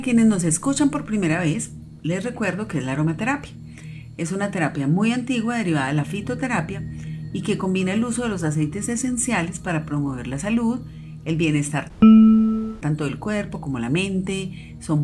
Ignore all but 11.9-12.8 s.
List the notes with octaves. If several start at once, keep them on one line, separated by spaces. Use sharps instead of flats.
A3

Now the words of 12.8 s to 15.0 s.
tanto del cuerpo como la mente, son